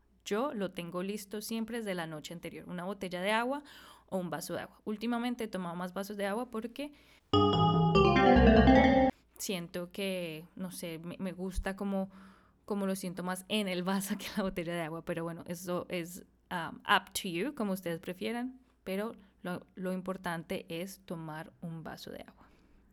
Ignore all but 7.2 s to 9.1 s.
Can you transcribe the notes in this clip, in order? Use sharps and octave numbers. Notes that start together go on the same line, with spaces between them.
G2 G#4
A1 G#4
A1
C#2 G4
F4
G3 C4
B3
C2 A#3
A3
C2 A#3
C4
D2 C#4
C4